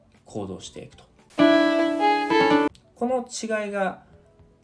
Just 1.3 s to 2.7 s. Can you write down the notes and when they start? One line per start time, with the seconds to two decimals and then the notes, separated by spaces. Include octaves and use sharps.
1.38 D4 E4
2.00 G#4
2.30 E4 A4
2.40 C#4
2.50 D4